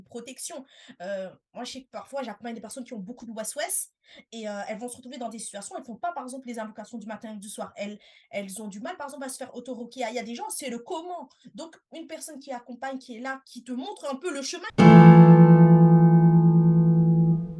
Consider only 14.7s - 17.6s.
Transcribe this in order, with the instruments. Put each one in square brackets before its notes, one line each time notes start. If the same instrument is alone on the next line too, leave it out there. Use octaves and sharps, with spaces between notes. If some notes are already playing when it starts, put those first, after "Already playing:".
[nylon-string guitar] E3 F3 A3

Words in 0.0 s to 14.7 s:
protection. Euh, moi, je sais que parfois, j'accompagne des personnes qui ont beaucoup de ouest et euh, elles vont se retrouver dans des situations, elles font pas par exemple les invocations du matin et du soir, elles, elles ont du mal par exemple à se faire auto Il y a des gens, c'est le comment. Donc, une personne qui accompagne, qui est là, qui te montre un peu le chemin,